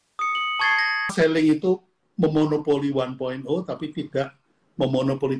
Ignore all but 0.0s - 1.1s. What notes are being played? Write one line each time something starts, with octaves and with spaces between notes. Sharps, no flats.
D#6 C#7
F#7
A5 C#6 G#6 A6 C7
A#6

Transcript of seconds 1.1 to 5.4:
selling itu memonopoli 1.0 tapi tidak memonopoli